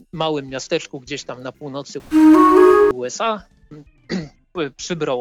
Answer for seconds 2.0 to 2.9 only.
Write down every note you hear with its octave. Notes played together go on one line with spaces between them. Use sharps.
D#4
F#4
G#4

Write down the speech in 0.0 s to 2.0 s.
małym miasteczku gdzieś tam na północy